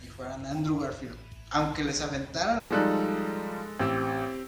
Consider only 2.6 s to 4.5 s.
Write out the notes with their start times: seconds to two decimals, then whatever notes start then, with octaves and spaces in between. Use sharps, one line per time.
2.71 F3 G3 G#3 D#4 A4 F#6
3.79 A1 C4 G4 E6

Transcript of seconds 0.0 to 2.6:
y fueran Andrew Garfield, aunque les aventaran